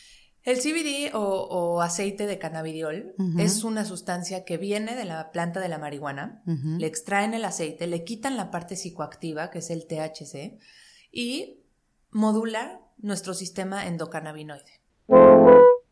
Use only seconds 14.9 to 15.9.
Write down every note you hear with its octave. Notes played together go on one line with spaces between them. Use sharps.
G#2 F3 A3 C4 C5
B4